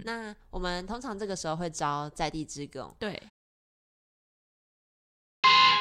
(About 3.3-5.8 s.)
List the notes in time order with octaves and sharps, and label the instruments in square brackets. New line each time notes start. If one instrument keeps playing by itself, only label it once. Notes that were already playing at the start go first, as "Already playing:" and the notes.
[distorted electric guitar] G#4 B4 [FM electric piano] C6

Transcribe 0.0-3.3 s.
那我们通常这个时候会招在地职工，对。